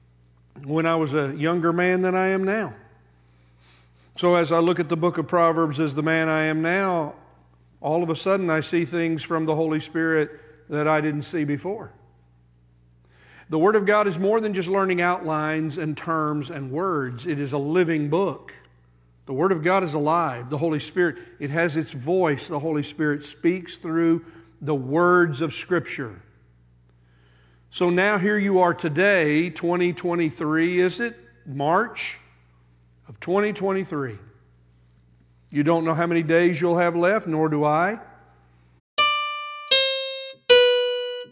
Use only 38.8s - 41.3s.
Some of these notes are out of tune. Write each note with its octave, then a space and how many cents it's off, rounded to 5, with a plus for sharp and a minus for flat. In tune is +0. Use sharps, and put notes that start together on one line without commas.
D5 +10
C5 +35
B4 -10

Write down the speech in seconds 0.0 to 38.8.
when I was a younger man than I am now. So as I look at the book of Proverbs as the man I am now, all of a sudden I see things from the Holy Spirit that I didn't see before. The Word of God is more than just learning outlines and terms and words, it is a living book. The Word of God is alive. The Holy Spirit, it has its voice. The Holy Spirit speaks through the words of Scripture. So now here you are today, 2023, is it? March of 2023. You don't know how many days you'll have left, nor do I.